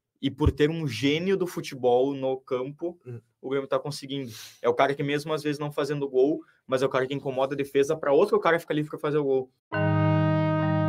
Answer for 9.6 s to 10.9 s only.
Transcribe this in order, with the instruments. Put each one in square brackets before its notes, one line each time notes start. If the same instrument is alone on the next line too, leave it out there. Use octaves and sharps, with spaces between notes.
[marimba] G#2 D#3 G3 [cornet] D#4
[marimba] G#2 D#3 G3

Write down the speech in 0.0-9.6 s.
E por ter um gênio do futebol no campo, Hum. o Grêmio tá conseguindo. É o cara que mesmo às vezes não fazendo gol, mas é o cara que incomoda a defesa para outro cara ficar livre para fazer o gol.